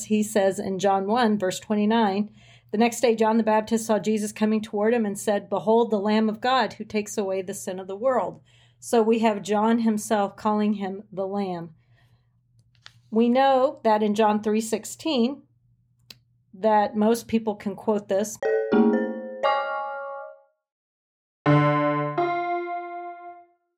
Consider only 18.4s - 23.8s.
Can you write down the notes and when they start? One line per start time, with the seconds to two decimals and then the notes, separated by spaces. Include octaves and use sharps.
18.43 A4 C#5
18.72 A3 A#3 C#4 E4 G#4
18.93 C5
19.43 C#5 D#5 G#5 C#6 D6 F6
21.46 D3
22.18 F4